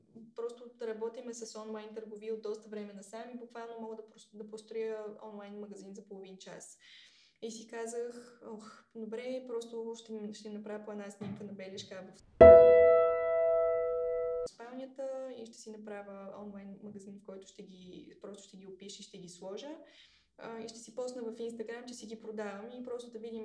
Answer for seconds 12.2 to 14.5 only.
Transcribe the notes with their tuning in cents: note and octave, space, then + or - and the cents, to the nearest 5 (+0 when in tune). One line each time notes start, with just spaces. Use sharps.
B4 -5 E5 +0